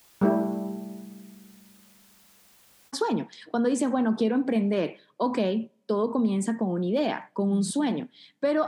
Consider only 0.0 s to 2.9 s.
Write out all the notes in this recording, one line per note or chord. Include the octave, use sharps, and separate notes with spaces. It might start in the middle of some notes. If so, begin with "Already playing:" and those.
G3 A3 E4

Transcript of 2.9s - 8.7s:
sueño. Cuando dices, bueno, quiero emprender, ok, todo comienza con una idea, con un sueño. Pero